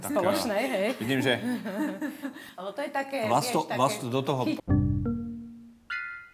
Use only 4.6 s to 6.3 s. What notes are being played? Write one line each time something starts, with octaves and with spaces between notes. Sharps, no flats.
G1 F2 G#2 C3 G3 D4
A#3
F6 F#6 A6 B6 C7 D#7